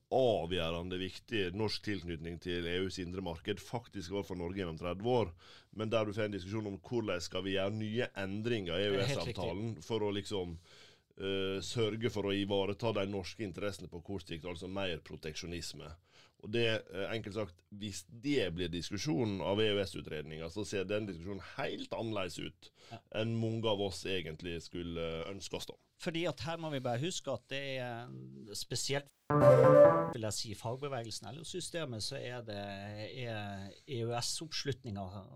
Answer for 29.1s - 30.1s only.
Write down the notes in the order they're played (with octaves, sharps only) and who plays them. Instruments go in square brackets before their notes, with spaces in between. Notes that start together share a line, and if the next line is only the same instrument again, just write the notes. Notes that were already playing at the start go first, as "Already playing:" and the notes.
[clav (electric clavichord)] D3
[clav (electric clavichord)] C3 [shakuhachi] D5
[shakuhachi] C5
A#4
[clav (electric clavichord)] D3 [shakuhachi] C5
[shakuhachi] D5
[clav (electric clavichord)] E3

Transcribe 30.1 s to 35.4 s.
vil jeg si fagbevegelsen, eller systemet, så er det EØS-oppslutninga